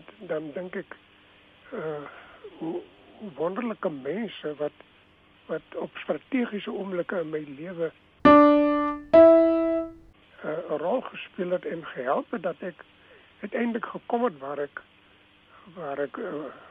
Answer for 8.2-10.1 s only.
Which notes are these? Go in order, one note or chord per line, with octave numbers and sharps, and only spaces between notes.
D4
E4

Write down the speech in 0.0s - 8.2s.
dan dink ek uh hoe, hoe wonderlike mense wat wat op strategiese oomblikke in my lewe